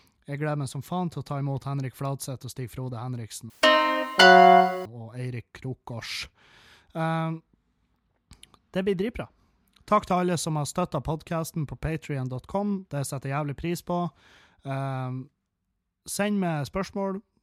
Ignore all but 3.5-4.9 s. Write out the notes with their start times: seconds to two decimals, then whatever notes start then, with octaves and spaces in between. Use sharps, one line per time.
3.63 C4 D#4
4.19 F#3 F5 B5 F#6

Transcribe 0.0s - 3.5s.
Jeg gleder meg som faen til å ta imot Henrik Fladseth og Stig Frode Henriksen